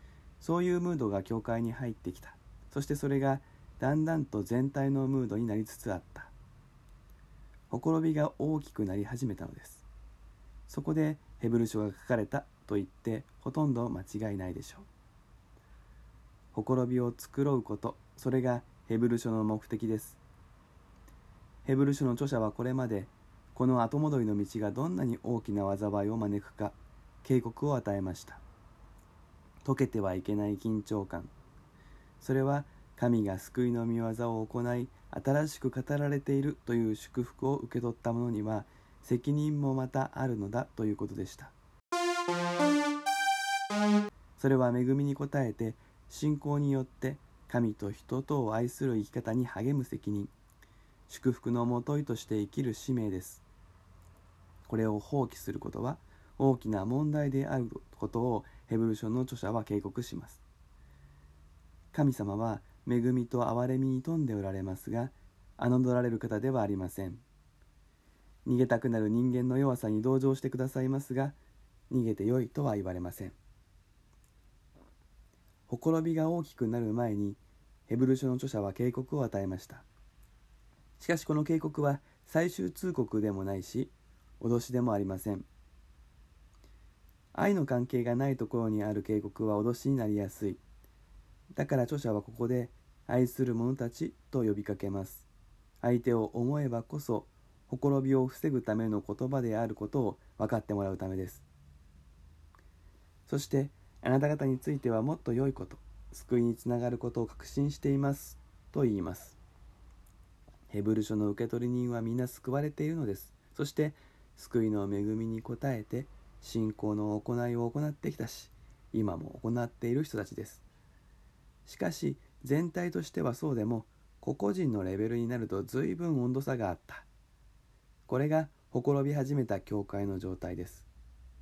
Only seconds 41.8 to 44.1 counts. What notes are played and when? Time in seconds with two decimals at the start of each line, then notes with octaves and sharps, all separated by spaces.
41.92 F4
42.28 F3
42.59 D4
43.06 G5
43.70 G#3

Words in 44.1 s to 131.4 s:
それは恵みに応えて信仰によって神と人とを愛する生き方に励む責任。祝福のもといとして生きる使命です。これを放棄することは大きな問題であることをヘブル書の著者は警告します。神様は恵みと憐れみに富んでおられますが侮られる方ではありません。逃げたくなる人間の弱さに同情してくださいますが逃げてよいとは言われません。ほころびが大きくなる前にヘブル書の著者は警告を与えました。しかしこの警告は最終通告でもないし脅しでもありません。愛の関係がないところにある警告は脅しになりやすい。だから著者はここで愛する者たちと呼びかけます。相手を思えばこそほころびを防ぐための言葉であることを分かってもらうためです。そしてあなた方についてはもっと良いこと救いにつながることを確信していますと言います。ヘブル書の受け取り人は皆救われているのです。そして救いの恵みに応えて信仰の行いを行ってきたし今も行っている人たちです。しかし全体としてはそうでも個々人のレベルになると随分温度差があった。これがほころび始めた教会の状態です。